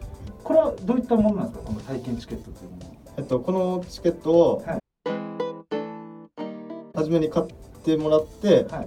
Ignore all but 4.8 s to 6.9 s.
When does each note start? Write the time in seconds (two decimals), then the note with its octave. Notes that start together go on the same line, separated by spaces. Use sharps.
5.06 E3 G#3 C4 B4
5.40 B4
5.71 E3 A3 D4 A4
6.38 D#3 G3 A#3 D#4
6.70 E4